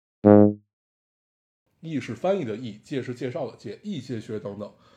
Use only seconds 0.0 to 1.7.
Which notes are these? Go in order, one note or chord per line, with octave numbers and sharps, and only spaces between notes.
G#2